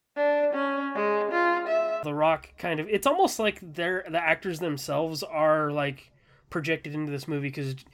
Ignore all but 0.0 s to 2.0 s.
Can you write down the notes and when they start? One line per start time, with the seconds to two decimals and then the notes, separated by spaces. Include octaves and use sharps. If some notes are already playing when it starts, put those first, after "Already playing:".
0.17 D4
0.54 C#4
0.95 G#3
1.32 F4
1.68 E5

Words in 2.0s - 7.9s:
The Rock kind of it's almost like they're the actors themselves are like projected into this movie because